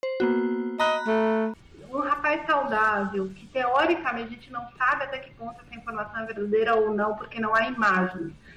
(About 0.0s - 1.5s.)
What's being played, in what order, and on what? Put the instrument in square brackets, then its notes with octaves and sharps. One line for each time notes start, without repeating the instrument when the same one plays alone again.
[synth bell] C5
A#3 B3 F#4
[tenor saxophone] D#5 [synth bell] A#5 B5 F#6
[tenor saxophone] A3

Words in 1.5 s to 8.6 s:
Um rapaz saudável, que teoricamente a gente não sabe até que ponto essa informação é verdadeira ou não, porque não há imagens